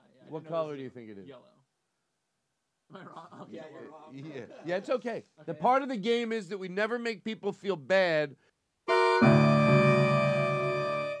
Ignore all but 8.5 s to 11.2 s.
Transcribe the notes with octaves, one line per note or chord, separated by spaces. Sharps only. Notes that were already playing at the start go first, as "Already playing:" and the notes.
F#4 A#4 E5 C6 D6 F#6
D2 A2 D5 D#5 D6
C#3 G3 F#4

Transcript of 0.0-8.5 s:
Yeah, What didn't know it was color do you think it is? Yellow. Am I wrong? Oh, Yeah, yellow. yeah, yeah. It's okay. The part of the game is that we never make people feel bad